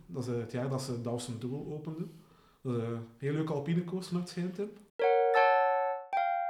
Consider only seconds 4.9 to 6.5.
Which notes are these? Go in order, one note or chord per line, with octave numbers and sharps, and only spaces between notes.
A#4 C#5 F#5
C#5 F#5 A5 E6 A6
F5 G5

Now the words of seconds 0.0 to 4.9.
Dat is eh, het jaar dat ze Dawson Duel openden. Dat is een heel leuke alpine coaster naar het schijnt.